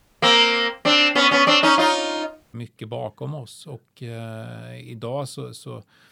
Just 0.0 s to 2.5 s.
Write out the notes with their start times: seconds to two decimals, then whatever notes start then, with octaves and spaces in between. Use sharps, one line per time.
0.22 A#3 C4
0.85 C4 D4
1.15 B3 C#4
1.31 B3 C#4
1.47 C4 D4
1.63 C#4 D#4
1.78 D#4 F4